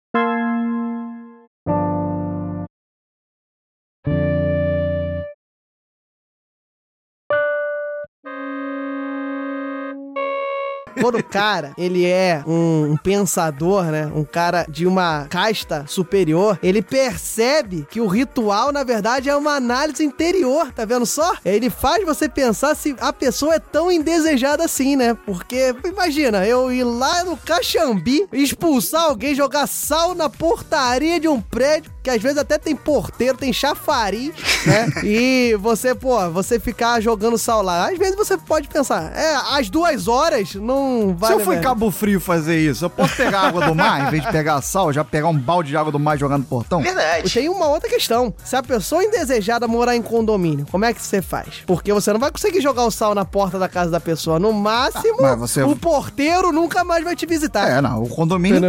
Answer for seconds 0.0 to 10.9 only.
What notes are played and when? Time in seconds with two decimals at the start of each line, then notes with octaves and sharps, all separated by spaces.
0.14 A#3 F5 A5 C6 E6 G#6
1.66 G1 F3 D4 D5 A5
4.07 F2 D3 D5
7.30 D5 F#6
8.25 C#4 C5 C#5 D#5
10.16 C#5